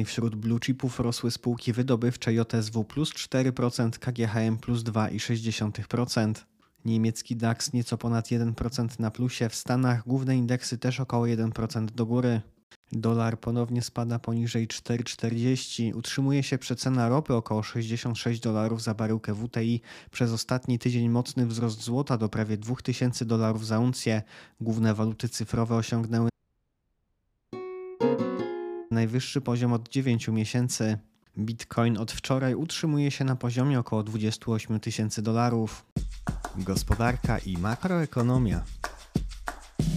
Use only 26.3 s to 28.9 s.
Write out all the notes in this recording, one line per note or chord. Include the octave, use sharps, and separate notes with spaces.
F#4
C#3 B3 C4 G#4 A#4
F#3 B3 C4
F4 G#4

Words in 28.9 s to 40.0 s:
najwyższy poziom od 9 miesięcy. Bitcoin od wczoraj utrzymuje się na poziomie około 28 tysięcy dolarów. Gospodarka i makroekonomia.